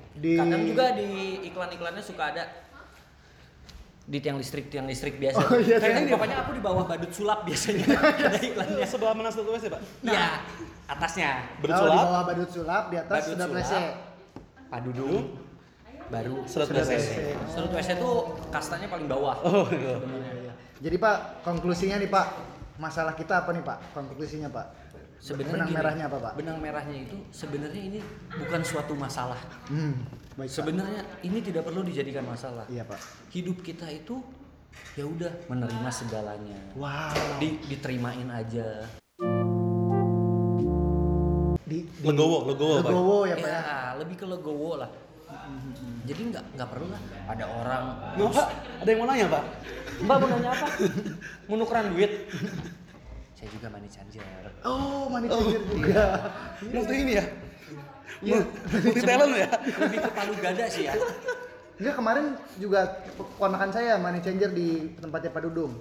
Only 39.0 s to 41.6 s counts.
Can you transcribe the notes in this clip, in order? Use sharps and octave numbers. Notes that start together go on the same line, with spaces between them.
A2 F3 D5
G4
D2 D3 F3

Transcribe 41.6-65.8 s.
di, di Legowo, legowo, Pak. legowo ya Pak ya. ya, lebih ke legowo lah. Jadi nggak nggak perlu lah ada orang Mau Pak, ada yang mau nanya, Pak? Mbak mau nanya apa? mau nukeran duit? Saya juga money changer. Oh, money changer juga. Multi ini ya? Iya. Multi talent ya? Lebih ke palu gada sih ya. Enggak kemarin juga keponakan saya money changer di tempatnya Pak Dudung.